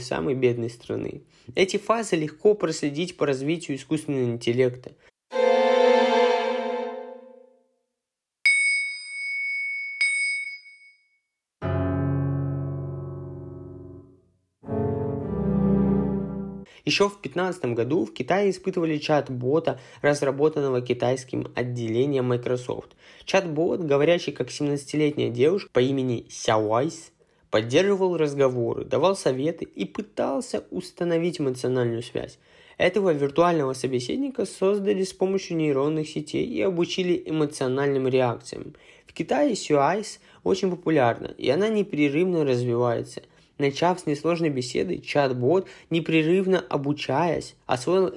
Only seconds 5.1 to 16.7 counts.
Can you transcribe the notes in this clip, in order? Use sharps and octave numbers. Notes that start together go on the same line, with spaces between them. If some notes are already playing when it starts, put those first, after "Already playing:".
A#3 B3 A4 C5
C#7
C#7
A#1 F#2 C#3 E5 F#5 G6
F#1 B1 F#2 A2 C#3 A3
C#2 E3 G3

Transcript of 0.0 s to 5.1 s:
самой бедной страны. Эти фазы легко проследить по развитию искусственного интеллекта.